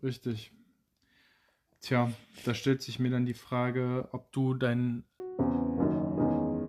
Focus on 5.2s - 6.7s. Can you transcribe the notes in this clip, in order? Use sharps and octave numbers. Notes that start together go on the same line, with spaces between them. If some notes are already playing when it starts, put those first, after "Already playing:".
Already playing: F#4
E2 C#3 E3 C4
F#1 F#2 D#3
E2 D#3 G#3 C#4 G#4